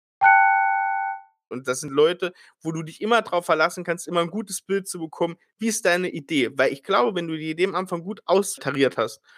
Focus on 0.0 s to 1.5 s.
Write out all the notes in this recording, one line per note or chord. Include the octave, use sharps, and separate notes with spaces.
G5 A5 F#6 C#7